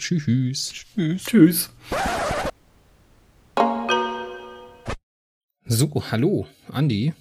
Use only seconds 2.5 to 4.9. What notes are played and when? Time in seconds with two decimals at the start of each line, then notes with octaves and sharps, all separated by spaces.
3.57 A#3 C#4 C6
3.89 F#4 B4 A#5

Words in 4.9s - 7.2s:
So, hallo, Andi.